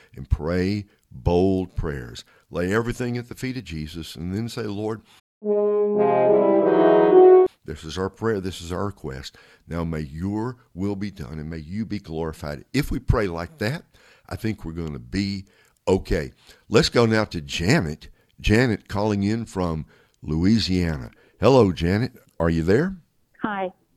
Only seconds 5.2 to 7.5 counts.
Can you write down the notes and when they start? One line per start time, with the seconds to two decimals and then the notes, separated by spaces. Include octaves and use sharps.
5.44 G#3
5.95 C3 F3 G#3
6.29 G3 E4 G4
6.61 D#3 E3 F#3 D#4 E4 G#4
7.11 F#4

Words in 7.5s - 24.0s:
this is our prayer. This is our request. Now may your will be done and may you be glorified. If we pray like that, I think we're going to be okay. Let's go now to Janet. Janet calling in from Louisiana. Hello, Janet. Are you there? Hi.